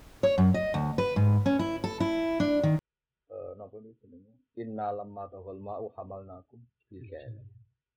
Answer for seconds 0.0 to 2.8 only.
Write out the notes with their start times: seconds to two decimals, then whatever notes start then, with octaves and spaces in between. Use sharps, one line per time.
0.23 C#5
0.38 F#2
0.54 D#5
0.74 D2
0.98 B4
1.16 G#2
1.46 C#4
1.59 E4
1.84 A4
2.00 E4
2.40 D4
2.63 D#3